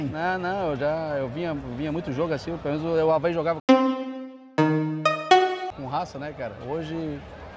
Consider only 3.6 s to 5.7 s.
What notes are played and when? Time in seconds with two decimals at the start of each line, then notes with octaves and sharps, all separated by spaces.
3.69 C4
4.58 D#3
5.05 D#5
5.31 F#4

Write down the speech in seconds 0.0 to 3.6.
Não, não, eu já eu vinha, vinha muito jogo assim, pelo menos o Havaí jogava